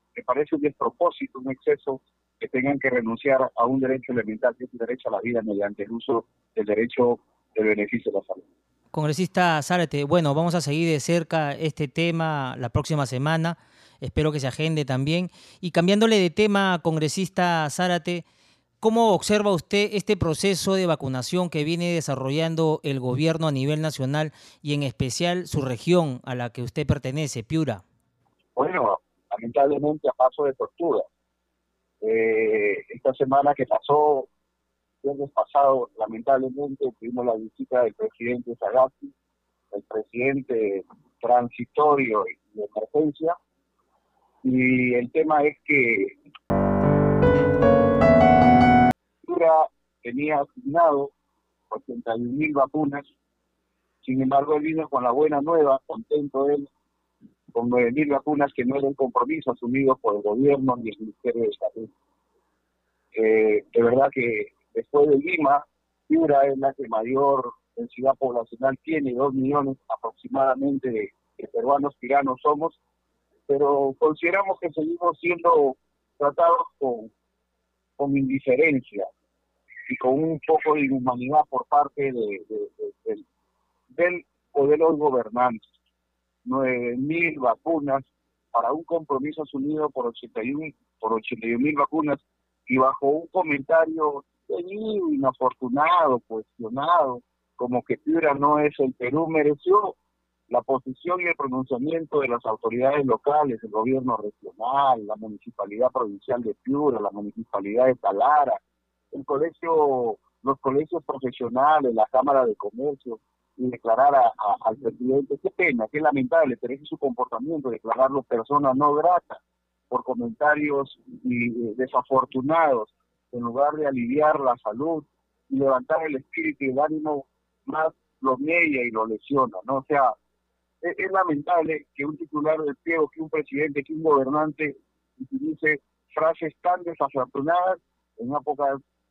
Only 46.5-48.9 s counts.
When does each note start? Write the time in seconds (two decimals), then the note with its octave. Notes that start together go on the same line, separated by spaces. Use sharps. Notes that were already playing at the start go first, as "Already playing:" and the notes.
Already playing: G1 G2 G3
46.83 D3
47.22 F#1 B4
47.62 A#3 C#5
48.01 E2 E5
48.21 F#5
48.42 B2 F#5
48.61 F#5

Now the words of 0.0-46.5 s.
me parece un despropósito, un exceso que tengan que renunciar a un derecho elemental, que es el derecho a la vida mediante el uso del derecho del beneficio de la salud. Congresista Zárate, bueno, vamos a seguir de cerca este tema la próxima semana. Espero que se agende también. Y cambiándole de tema, congresista Zárate, ¿cómo observa usted este proceso de vacunación que viene desarrollando el gobierno a nivel nacional y en especial su región a la que usted pertenece, Piura? Bueno, lamentablemente a paso de tortura. Eh, esta semana que pasó, viernes pasado, lamentablemente tuvimos la visita del presidente Sagasti, el presidente transitorio de emergencia, y el tema es que